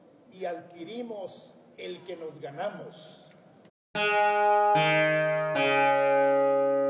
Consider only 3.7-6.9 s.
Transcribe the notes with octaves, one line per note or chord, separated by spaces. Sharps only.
G#3
D#3
C#3